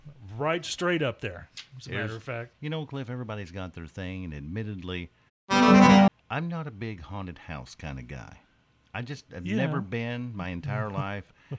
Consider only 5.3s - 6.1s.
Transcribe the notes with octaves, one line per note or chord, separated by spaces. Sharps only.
G3 B3
A3
G3
C4
B3
G3 A#3